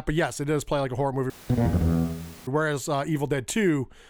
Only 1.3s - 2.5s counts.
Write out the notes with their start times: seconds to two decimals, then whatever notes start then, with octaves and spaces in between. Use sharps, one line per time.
1.50 B2
1.57 A#2
1.65 E2
1.73 F2
1.81 E2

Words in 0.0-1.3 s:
But yes, it does play like a horror movie.